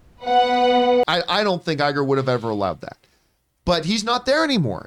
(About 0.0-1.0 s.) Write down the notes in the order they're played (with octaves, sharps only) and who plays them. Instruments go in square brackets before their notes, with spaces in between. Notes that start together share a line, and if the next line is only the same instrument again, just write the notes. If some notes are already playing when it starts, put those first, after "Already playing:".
[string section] B3 B4 F#5